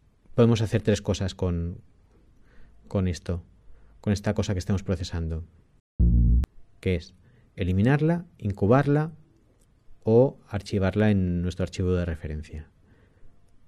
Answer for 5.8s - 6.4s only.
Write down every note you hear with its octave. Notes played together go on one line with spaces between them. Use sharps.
A#1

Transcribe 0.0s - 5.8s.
podemos hacer tres cosas con, con esto, con esta cosa que estemos procesando,